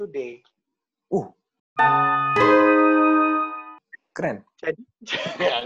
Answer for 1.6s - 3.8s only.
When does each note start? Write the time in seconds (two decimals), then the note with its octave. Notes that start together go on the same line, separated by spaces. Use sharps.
1.79 C#3 F#5 A5 D#6
2.36 D#4 G#4 C5 B5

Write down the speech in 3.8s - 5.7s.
keren. ya